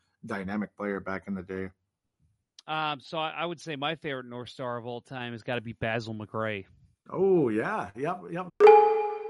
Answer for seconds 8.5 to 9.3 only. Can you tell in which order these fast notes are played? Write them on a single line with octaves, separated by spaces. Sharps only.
G#4 A4 G#5